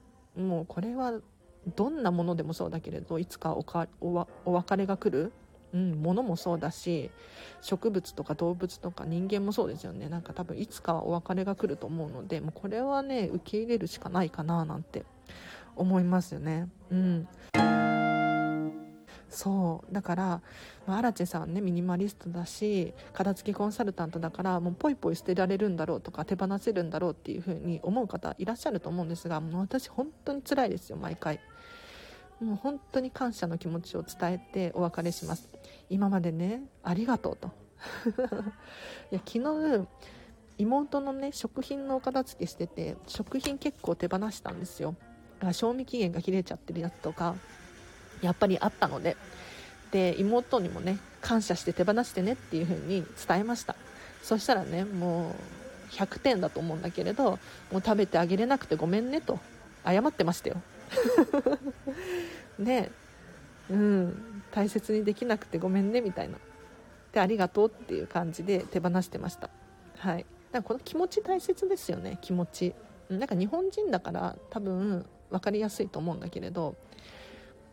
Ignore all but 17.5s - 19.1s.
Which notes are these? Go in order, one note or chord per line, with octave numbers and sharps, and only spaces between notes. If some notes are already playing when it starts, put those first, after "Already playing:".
D#3 A3 F5 G#5